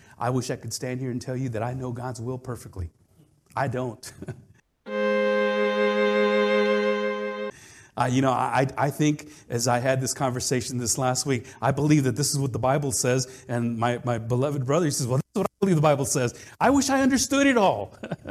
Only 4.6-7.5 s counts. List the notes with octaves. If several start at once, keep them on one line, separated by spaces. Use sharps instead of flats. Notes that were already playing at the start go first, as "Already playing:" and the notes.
G#3 C5